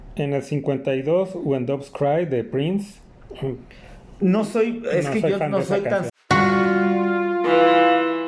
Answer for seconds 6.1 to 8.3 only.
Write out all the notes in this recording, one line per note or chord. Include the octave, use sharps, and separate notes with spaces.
G3 F4 F#4
E3 F5